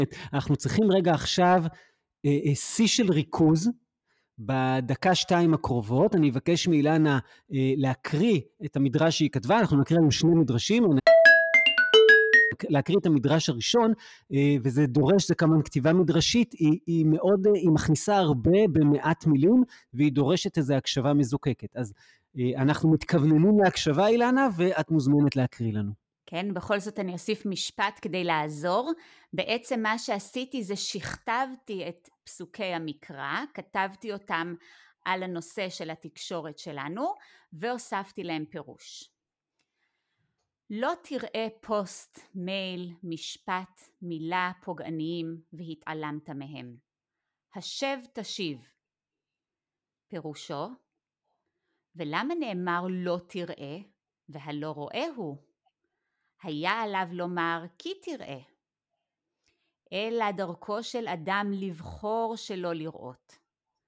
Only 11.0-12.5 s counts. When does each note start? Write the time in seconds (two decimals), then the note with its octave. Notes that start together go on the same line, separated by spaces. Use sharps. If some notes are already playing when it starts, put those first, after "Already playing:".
11.07 E5
11.25 G#6
11.54 C7
11.66 F7
11.78 F#6
11.94 A4
12.09 G#6
12.33 A#6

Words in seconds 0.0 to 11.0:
אנחנו צריכים רגע עכשיו אה, אה, שיא של ריכוז, בדקה-שתיים הקרובות אני אבקש מאילנה אה, להקריא את המדרש שהיא כתבה, אנחנו נקריא לנו שני מדרשים,